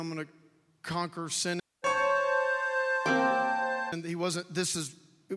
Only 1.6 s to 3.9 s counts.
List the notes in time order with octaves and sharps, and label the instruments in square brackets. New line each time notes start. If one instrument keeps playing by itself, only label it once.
[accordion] C5 A5 [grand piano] C#5 C#6
[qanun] A#3 C4 D6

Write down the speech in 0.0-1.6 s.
I'm gonna conquer sin.